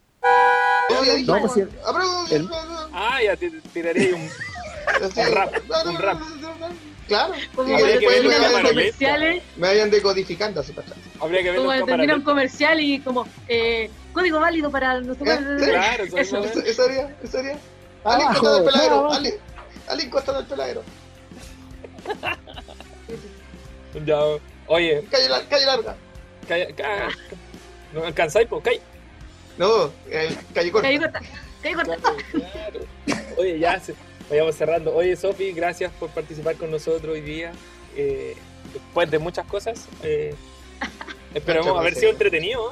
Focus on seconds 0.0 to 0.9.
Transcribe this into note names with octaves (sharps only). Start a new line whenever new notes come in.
B4 G5 G#5